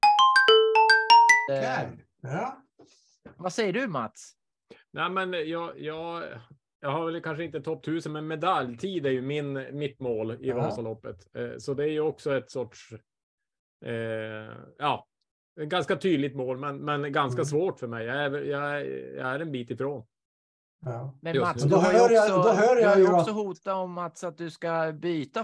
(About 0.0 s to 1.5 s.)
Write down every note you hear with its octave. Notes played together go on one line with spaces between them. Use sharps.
G#5
C6
G6
A4
A5
G6
A#5
B6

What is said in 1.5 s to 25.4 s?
Ja, eh, okej. ja. Vad säger du Mats? Nej, men jag, jag, jag har väl kanske inte topp 1000, men medaljtid är ju min, mitt mål i Ja. Vasaloppet. Eh, Så det är ju också ett sorts, eh, ja, ganska tydligt mål, men, men ganska Mm. svårt för mig. Jag är, jag, jag är en bit ifrån. Ja. Men Mats, du Då har hör jag- också, då hör du jag har ju också hotat om Mats att du ska byta